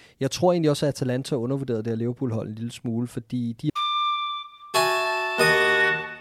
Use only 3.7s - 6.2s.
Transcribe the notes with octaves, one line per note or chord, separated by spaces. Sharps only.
D6
F#4 E5 G#5 A5
D#2 F#4 D#5 D#6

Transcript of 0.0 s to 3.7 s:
jeg tror egentlig også, at Atalanta undervurderede det her Liverpool-hold en lille smule, fordi de